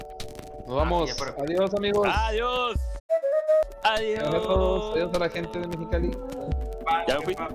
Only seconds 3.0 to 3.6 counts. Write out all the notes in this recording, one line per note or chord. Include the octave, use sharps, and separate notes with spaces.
E5
C#5
D#5
D#5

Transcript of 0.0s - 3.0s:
Nos vamos. Ah, ya Adiós, amigos. Adiós.